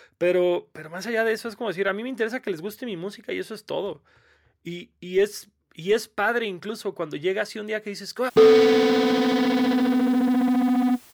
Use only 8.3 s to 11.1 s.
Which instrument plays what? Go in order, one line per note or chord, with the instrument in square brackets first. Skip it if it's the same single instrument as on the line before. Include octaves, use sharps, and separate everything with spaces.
[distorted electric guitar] B3 C4 [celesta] A4